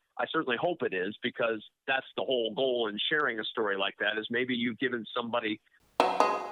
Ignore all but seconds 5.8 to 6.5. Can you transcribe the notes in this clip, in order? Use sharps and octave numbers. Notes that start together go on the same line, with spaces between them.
F#3
G#3